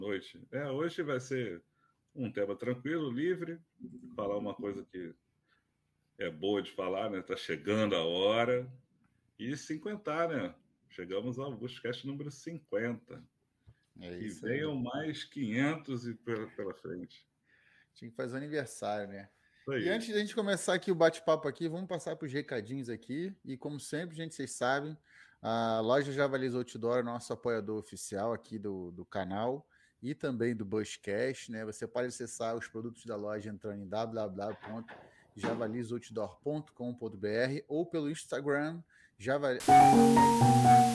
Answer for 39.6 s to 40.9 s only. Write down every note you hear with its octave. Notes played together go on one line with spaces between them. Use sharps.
C#3 F#5
G5
A#3 G5
A#3 A#5
B2 G5
A#3 F#5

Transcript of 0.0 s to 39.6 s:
noite. É, hoje vai ser um tema tranquilo, livre, falar uma coisa que é boa de falar, né? Tá chegando a hora. E 50, né? Chegamos ao Buscast número 50. É e venham aí. mais 500 e pela, pela frente. Tinha que fazer aniversário, né? E antes da gente começar aqui o bate-papo aqui, vamos passar para os recadinhos aqui. E como sempre, gente, vocês sabem, a loja Javalis Outdoor é nosso apoiador oficial aqui do, do canal e também do Bushcast, né? Você pode acessar os produtos da loja entrando em www javalisoutdoor.com.br ou pelo Instagram, java,